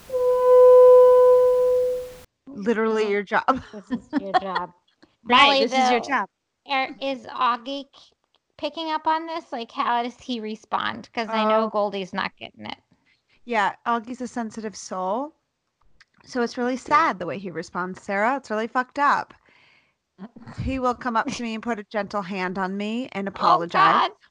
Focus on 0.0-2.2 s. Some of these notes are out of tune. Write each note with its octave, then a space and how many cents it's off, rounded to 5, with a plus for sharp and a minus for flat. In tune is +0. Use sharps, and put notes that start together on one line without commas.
B4 +25